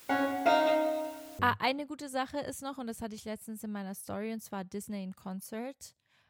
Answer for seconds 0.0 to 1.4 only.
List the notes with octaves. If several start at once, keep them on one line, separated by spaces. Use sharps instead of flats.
C#4 F#5
D#4 F5